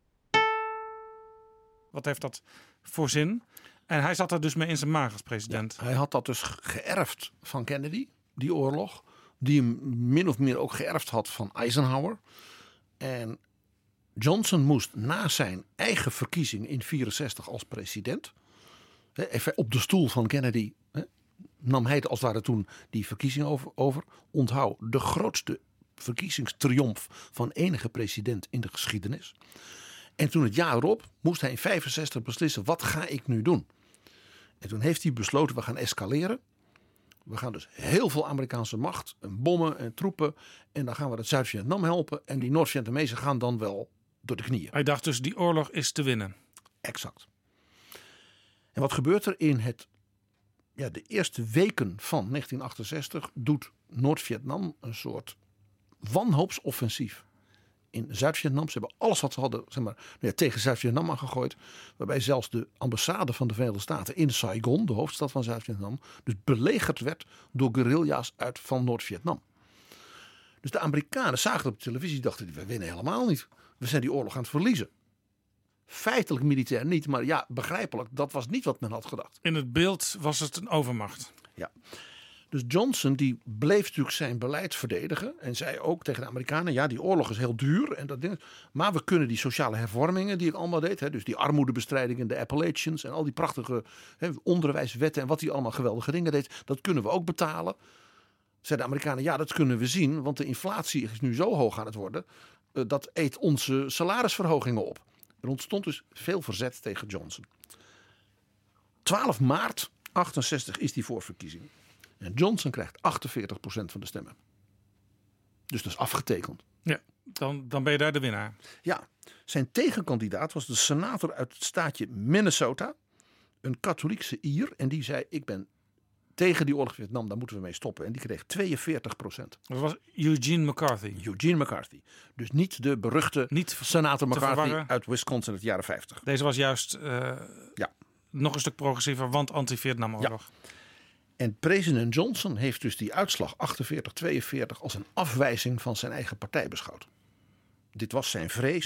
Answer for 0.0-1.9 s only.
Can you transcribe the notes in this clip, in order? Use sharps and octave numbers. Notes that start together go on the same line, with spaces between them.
A4